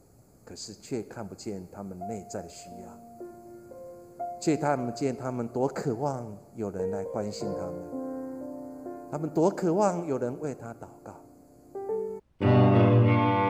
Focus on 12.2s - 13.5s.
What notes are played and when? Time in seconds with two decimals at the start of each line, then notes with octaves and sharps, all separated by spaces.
12.40 G2 B2
12.72 A#2
13.05 G2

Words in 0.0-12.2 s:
可是却看不见他们内在的需要。借他们见他们多渴望有人来关心他们，他们多渴望有人为他祷告。